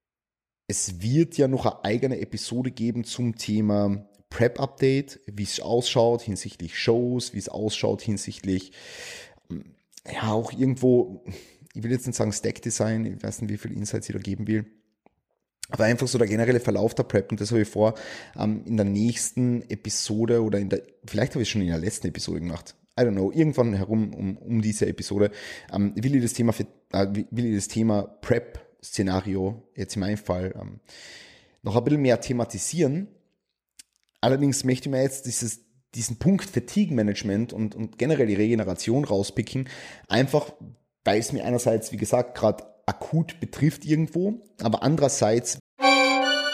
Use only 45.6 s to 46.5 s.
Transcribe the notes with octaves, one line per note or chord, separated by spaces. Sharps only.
C#4 C5 G5 C#6 D7
D5 F#6